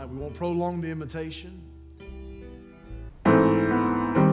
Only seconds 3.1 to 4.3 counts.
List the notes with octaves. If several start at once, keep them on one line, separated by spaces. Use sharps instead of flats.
G#2 E3 A3 C4
B3
D#3 G3 C4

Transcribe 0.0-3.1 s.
We won't prolong the invitation.